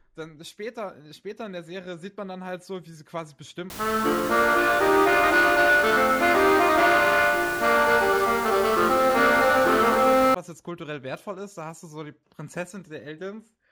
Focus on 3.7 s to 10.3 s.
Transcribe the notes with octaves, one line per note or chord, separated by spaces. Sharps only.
A3
D3 F3
A#3 D4
D4 F4
D#4 G4
D4 F4
D#4
D4 F4
D4 F4
A3
D4
C4
D4 F4
D#4 G4
F4
D#4
D4 F4
A#3 D4
A#3 D4
G3
G3
A#3
A3
G3
A3
F3
C4
C4
A#3 D4
C4
D4
C4
C3 F3 A3
A#3
C4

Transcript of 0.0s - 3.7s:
dann später, später in der Serie sieht man dann halt so, wie sie quasi bestimmt,